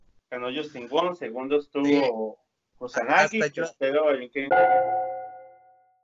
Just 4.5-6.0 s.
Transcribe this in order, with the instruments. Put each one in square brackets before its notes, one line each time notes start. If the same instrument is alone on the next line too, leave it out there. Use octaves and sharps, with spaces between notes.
[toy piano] C5 F#5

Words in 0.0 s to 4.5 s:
Ganó Justin Wong, segundo estuvo Kusanagi,